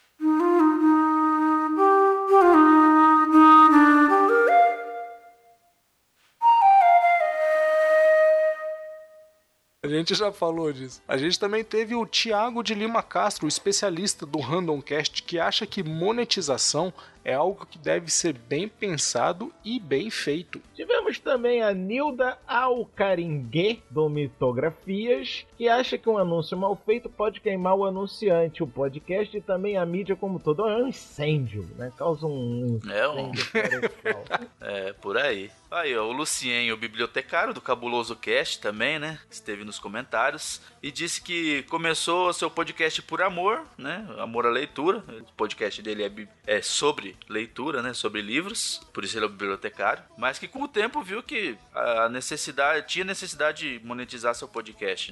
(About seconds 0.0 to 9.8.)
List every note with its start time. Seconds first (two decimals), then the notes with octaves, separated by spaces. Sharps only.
0.21 D#4
0.40 F4
0.60 D#4
0.79 D#4
1.76 G4
2.29 G4
2.42 F4
2.54 D#4
3.31 D#4
3.71 D4
4.10 G4
4.29 A#4
4.48 F5
6.42 A#5
6.62 G5
6.81 F5
7.01 F5
7.20 D#5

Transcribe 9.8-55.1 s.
A gente já falou disso. A gente também teve o Thiago de Lima Castro, o especialista do Randomcast, que acha que monetização é algo que deve ser bem pensado e bem feito. Tivemos também a Nilda Alcaringue, do Mitografias, que acha que um anúncio mal feito pode queimar o anunciante, o podcast e também a mídia como todo. É um incêndio, né? Causa um É um- incêndio. É, por aí. Aí, ó, o Lucien, o bibliotecário do Cabuloso Cast também, né? Esteve nos comentários e disse que começou seu podcast por amor, né? Amor à leitura. O podcast dele é, é sobre leitura, né? Sobre livros. Por isso ele é o bibliotecário. Mas que com o tempo viu que a necessidade, tinha necessidade de monetizar seu podcast,